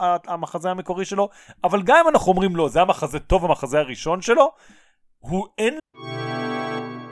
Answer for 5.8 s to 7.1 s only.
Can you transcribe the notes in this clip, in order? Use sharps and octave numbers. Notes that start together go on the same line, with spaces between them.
B2 D3 E4 G4 C#6